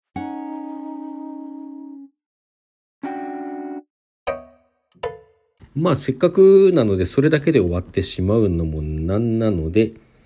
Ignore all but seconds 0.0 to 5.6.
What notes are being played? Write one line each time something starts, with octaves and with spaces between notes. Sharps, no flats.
C#4 D#4 F#5
C#4 D4 F#4 G5
B3 C#5 D#5 E5 F#5 G5
A4 B4 F5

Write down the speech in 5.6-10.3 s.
まあせっかくなのでそれだけで終わってしまうのもなんなので、